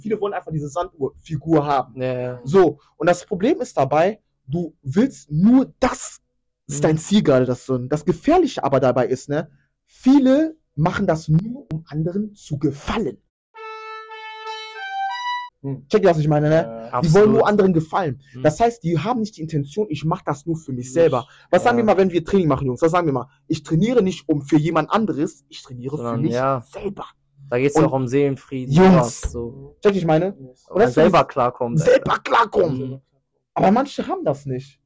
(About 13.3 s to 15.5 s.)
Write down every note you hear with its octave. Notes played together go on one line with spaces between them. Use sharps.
A4
A4
A4
G5
B5